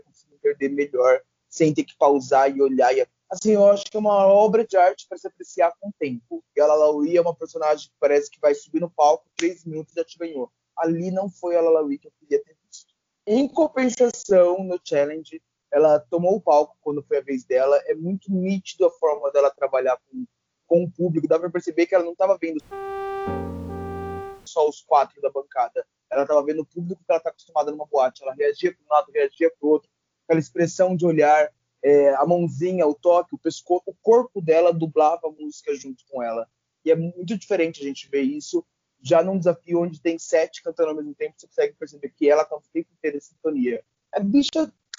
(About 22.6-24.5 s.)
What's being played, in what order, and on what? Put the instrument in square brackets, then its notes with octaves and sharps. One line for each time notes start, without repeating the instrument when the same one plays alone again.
[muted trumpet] G4
[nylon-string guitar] F2 A#3 C#4
[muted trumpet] G4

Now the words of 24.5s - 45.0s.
só os quatro da bancada. Ela estava vendo o público que ela está acostumada numa boate. Ela reagia para um lado, reagia para o outro. Aquela expressão de olhar, é, a mãozinha, o toque, o pescoço, o corpo dela dublava a música junto com ela. E é muito diferente a gente ver isso. Já num desafio onde tem sete cantando ao mesmo tempo, você consegue perceber que ela está o tempo inteiro em sintonia. É bicha